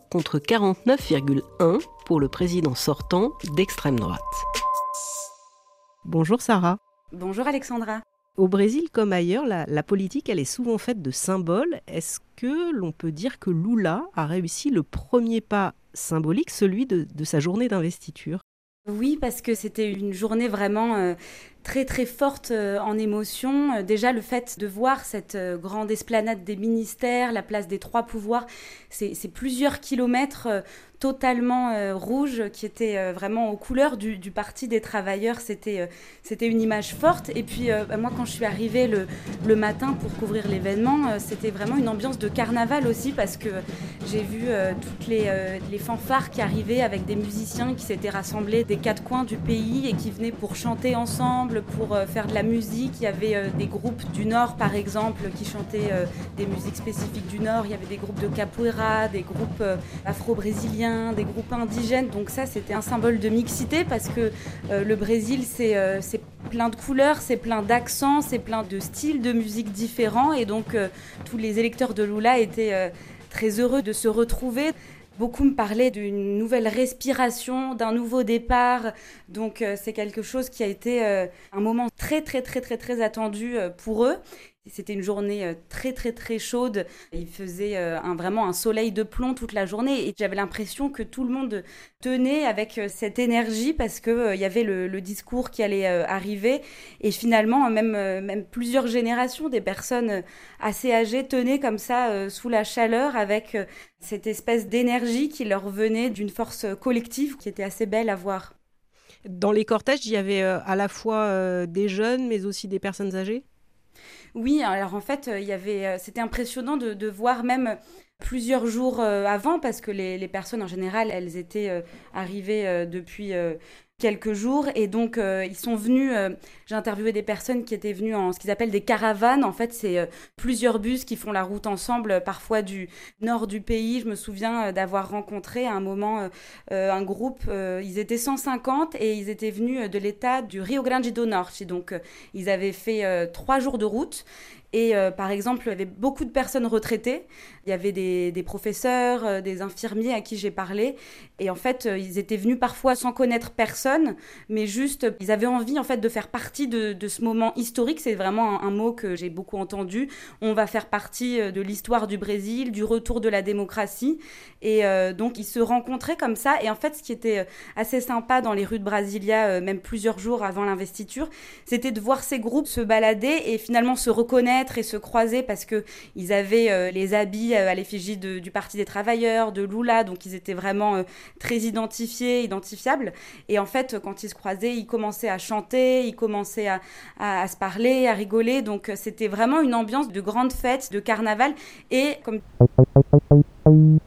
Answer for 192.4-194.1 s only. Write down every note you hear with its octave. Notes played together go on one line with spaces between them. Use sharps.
B2
C3
C#3
D3
D3
D#3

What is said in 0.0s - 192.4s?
contre 49,1% pour le président sortant d'extrême droite. Bonjour Sarah. Bonjour Alexandra. Au Brésil comme ailleurs, la, politique, elle est souvent faite de symboles. Est-ce que l'on peut dire que Lula a réussi le premier pas symbolique, celui de, sa journée d'investiture? Oui, parce que c'était une journée vraiment euh, très très forte euh, en émotion. Euh, déjà le fait de voir cette grande esplanade des ministères, la place des trois pouvoirs, c'est plusieurs kilomètres totalement euh, rouge, qui était euh, vraiment aux couleurs du, Parti des travailleurs. C'était euh, c'était une image forte. Et puis bah, moi, quand je suis arrivée le, le matin pour couvrir l'événement, c'était vraiment une ambiance de carnaval aussi, parce que j'ai vu toutes les, les, fanfares qui arrivaient avec des musiciens qui s'étaient rassemblés des quatre coins du pays et qui venaient pour chanter ensemble, pour faire de la musique. Il y avait des groupes du Nord, par exemple, qui chantaient des musiques spécifiques du Nord. Il y avait des groupes de capoeira, des groupes afro-brésiliens des groupes indigènes. Donc ça, c'était un symbole de mixité parce que euh, le Brésil, euh, c'est plein de couleurs, c'est plein d'accents, c'est plein de styles de musique différents. Et donc euh, tous les électeurs de Lula étaient très heureux de se retrouver. Beaucoup me parlaient d'une nouvelle respiration, d'un nouveau départ. Donc c'est quelque chose qui a été un moment très très très très très attendu pour eux. C'était une journée euh, très très très chaude. Il faisait euh, un, vraiment un soleil de plomb toute la journée et j'avais l'impression que tout le monde tenait avec euh, cette énergie parce que il y avait le, discours qui allait arriver et finalement même même plusieurs générations des personnes assez âgées tenaient comme ça sous la chaleur avec cette espèce d'énergie qui leur venait d'une force collective qui était assez belle à voir. Dans les cortèges, il y avait à la fois des jeunes mais aussi des personnes âgées? Oui, alors en fait, il y avait, euh, c'était impressionnant de, voir même plusieurs jours euh, avant, parce que les, personnes en général, elles étaient euh, arrivées depuis quelques jours et donc euh, ils sont venus euh, j'ai interviewé des personnes qui étaient venues en ce qu'ils appellent des caravanes. En fait c'est euh, plusieurs bus qui font la route ensemble parfois du nord du pays. Je me souviens d'avoir rencontré à un moment un groupe ils étaient 150 et ils étaient venus de l'état du Rio Grande do Norte. Donc ils avaient fait trois jours de route et euh, par exemple, il y avait beaucoup de personnes retraitées. Il y avait des, professeurs, euh, des infirmiers à qui j'ai parlé. Et en fait, euh, ils étaient venus parfois sans connaître personne, mais juste, ils avaient envie en fait de faire partie de ce moment historique. C'est vraiment un, mot que j'ai beaucoup entendu. On va faire partie de l'histoire du Brésil, du retour de la démocratie. Et donc, ils se rencontraient comme ça. Et en fait, ce qui était assez sympa dans les rues de Brasilia, même plusieurs jours avant l'investiture, c'était de voir ces groupes se balader et finalement se reconnaître et se croiser parce que ils avaient les habits à l'effigie du Parti des travailleurs, de Lula, donc ils étaient vraiment très identifiés, identifiables. Et en fait, quand ils se croisaient, ils commençaient à chanter, ils commençaient à, à se parler, à rigoler. Donc c'était vraiment une ambiance de grande fête, de carnaval et, comme